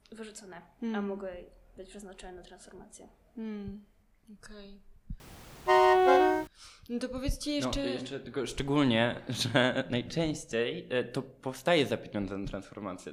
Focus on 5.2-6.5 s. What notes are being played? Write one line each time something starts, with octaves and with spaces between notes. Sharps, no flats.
F#4 D#5 A#5 C6
C#4 C5 F5
D#4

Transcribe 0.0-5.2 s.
wyrzucone, a Mm. mogły być przeznaczone na transformację. Hmm. Okej.